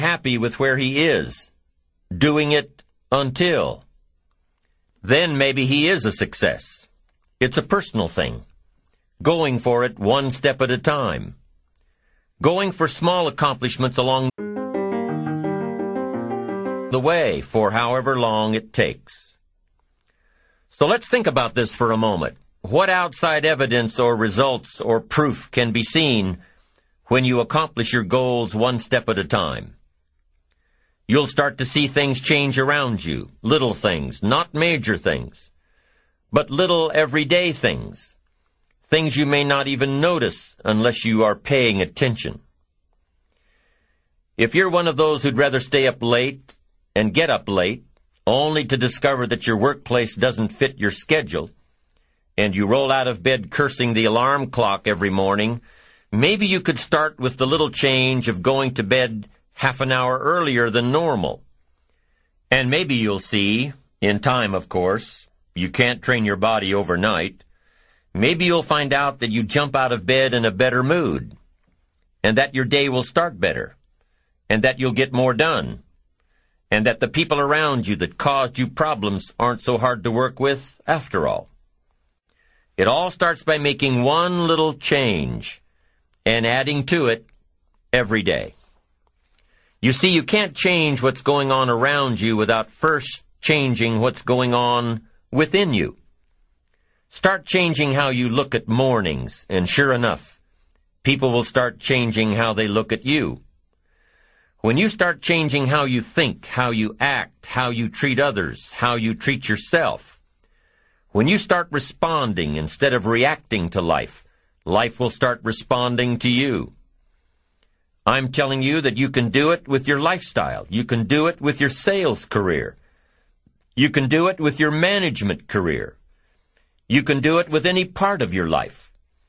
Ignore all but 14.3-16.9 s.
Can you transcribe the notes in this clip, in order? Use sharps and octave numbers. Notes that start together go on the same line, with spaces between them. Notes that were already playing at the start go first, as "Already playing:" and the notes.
G#3
C4
G3
A#3
D#3
D#3
G3
A#3
G3
C4
A#2
G4
G3
C4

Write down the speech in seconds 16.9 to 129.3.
the way for however long it takes. So let's think about this for a moment. What outside evidence or results or proof can be seen when you accomplish your goals one step at a time? You'll start to see things change around you, little things, not major things, but little everyday things, things you may not even notice unless you are paying attention. If you're one of those who'd rather stay up late and get up late, only to discover that your workplace doesn't fit your schedule, and you roll out of bed cursing the alarm clock every morning, maybe you could start with the little change of going to bed half an hour earlier than normal. And maybe you'll see, in time of course, you can't train your body overnight, maybe you'll find out that you jump out of bed in a better mood, and that your day will start better and that you'll get more done, and that the people around you that caused you problems aren't so hard to work with after all. It all starts by making one little change and adding to it every day. You see, you can't change what's going on around you without first changing what's going on within you. Start changing how you look at mornings, and sure enough, people will start changing how they look at you. When you start changing how you think, how you act, how you treat others, how you treat yourself, when you start responding instead of reacting to life, life will start responding to you. I'm telling you that you can do it with your lifestyle. You can do it with your sales career. You can do it with your management career. You can do it with any part of your life.